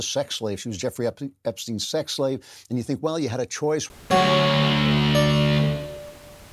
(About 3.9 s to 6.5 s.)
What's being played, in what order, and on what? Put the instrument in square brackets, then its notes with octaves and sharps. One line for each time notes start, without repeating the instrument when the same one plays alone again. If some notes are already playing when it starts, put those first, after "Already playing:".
[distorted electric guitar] D2 [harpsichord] F#3 C#5
[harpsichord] D5